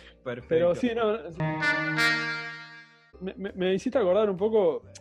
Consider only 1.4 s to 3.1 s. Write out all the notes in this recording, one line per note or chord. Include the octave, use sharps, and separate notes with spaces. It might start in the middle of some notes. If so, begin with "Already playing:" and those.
Already playing: D#3
D4
A#3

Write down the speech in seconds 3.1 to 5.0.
me, hiciste acordar un poco,